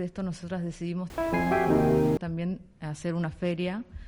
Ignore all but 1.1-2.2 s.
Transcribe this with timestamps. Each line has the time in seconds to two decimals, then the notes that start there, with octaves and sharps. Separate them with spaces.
1.18 E4
1.32 F2 F3 G#5 C7
1.51 F#4 G4 E5 G5 G#5
1.67 D#2 C3 D#3 D#4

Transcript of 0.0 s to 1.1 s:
de esto nosotras decidimos